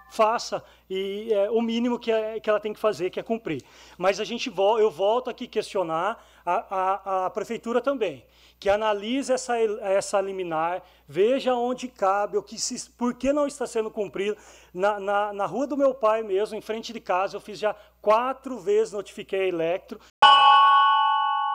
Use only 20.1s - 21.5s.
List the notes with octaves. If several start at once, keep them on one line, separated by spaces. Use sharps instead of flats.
G#5 A5 C#6 F#6 F#7